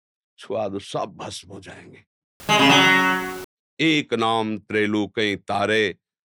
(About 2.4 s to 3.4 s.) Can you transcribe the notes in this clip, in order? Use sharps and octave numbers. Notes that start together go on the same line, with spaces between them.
G#3
C#3
F#3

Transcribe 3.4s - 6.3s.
एक नाम त्रैलोक तारे,